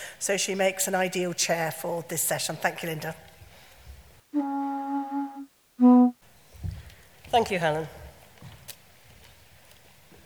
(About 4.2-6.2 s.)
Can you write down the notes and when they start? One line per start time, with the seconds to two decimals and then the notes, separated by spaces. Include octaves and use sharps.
4.33 D4
4.40 C#4
5.79 B3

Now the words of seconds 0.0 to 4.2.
So she makes an ideal chair for this session. Thank you, Linda.